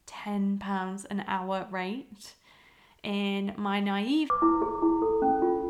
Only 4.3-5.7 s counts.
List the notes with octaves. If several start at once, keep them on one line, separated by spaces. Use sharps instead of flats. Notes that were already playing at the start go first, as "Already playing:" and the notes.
Already playing: B4 D6
E4
G#4
E4
A4
C#4
F4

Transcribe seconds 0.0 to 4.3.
£10 an hour rate. In my naive